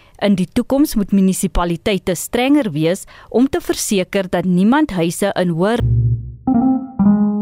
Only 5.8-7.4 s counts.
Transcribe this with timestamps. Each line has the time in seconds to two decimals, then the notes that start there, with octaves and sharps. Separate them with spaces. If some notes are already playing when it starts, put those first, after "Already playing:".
Already playing: C2 A#2
6.47 C4
6.54 A#3
6.61 C4
6.99 G3
7.05 G#3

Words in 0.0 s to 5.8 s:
in die toekoms moet munisipaliteite strenger wees om te verseker dat niemand huise in hoë